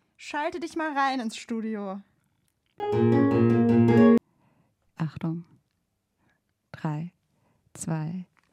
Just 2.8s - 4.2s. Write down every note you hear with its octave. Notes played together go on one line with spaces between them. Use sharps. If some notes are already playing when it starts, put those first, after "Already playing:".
Already playing: G#4
A#2
C#4
A#2
A#3
A#2
A#3 G#4
C#5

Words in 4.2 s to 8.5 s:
Achtung. Drei, zwei,